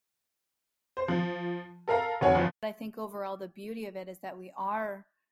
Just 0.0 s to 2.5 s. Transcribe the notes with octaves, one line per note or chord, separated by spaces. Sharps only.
C5
F3
A4 A#4 F5 A#5
F1 F#4 C#5 G#5
G1 F3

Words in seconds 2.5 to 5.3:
I think overall the beauty of it is that we are